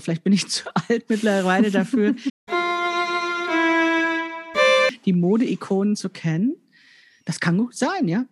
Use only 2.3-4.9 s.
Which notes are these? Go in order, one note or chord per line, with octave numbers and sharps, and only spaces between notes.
F4
E4
C5 D5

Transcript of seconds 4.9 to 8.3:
die Mode-Ikonen zu kennen. Das kann gut sein, ja.